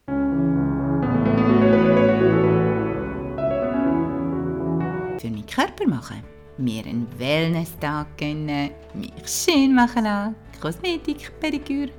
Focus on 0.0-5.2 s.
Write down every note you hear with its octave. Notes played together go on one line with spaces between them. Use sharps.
C#2 C#4
C#3 E3
C#2
C#3 E3
A1 B3
A3
A2 E3 A3
B3
A1 F#4
C#5
A2 E3 B4
C#5
A1 C#5
F#4
A2 E3 F#4
A4
A1 B4
A2 E3
C#2
B2
C#2 E5
C#5
B2 B3
C#4
E2 E4
C#3 E3
E2 F#4
C#3 E3
B1 F#4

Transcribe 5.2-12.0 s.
für meinen Körper machen? Mir einen Wellness-Tag gönnen, mich schön machen lassen, Kosmetik, Pediküre,